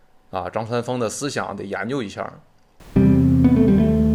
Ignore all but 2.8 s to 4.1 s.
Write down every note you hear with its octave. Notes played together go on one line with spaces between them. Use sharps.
E2 C3 G3
B3
A3
D#2 G3
A3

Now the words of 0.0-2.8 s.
啊，张三丰的思想得研究一下，